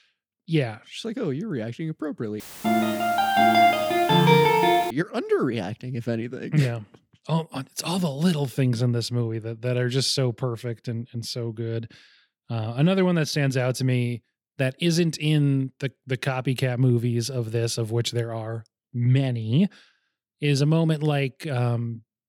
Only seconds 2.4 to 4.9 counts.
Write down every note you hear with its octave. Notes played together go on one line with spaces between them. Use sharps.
A2 A3 D4 F4 F5
D#5
F5
G5
A2 A3 D4 F4 F5
F5
D#5
F4
F2 D3 F3 A4
A#4
A4
F4